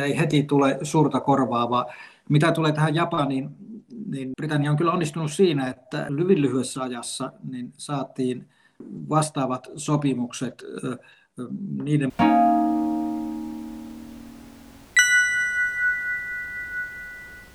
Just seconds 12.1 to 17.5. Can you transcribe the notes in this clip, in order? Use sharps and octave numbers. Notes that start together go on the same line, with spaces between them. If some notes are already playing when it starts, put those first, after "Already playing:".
A#3 C#4 D#4
F#6 B6